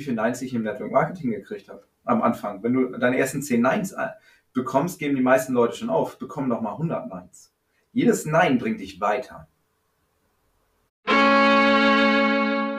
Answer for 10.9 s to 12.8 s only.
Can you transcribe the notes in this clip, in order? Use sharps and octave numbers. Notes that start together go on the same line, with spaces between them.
A3 C#4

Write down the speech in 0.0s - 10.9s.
viel Neins ich im Network Marketing gekriegt habe? Am Anfang. Wenn du deine ersten 10 Neins äh, bekommst, geben die meisten Leute schon auf. Bekomm doch mal 100 Neins. Jedes Nein bringt dich weiter.